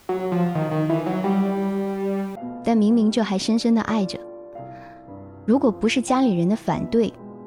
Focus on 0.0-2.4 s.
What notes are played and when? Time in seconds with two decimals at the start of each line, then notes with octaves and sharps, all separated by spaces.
0.09 F#3
0.32 F3
0.55 D#3
0.71 D#3
0.89 E3
1.06 F#3
1.24 G3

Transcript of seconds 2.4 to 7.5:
但明明就还深深的爱着。如果不是家里人的反对，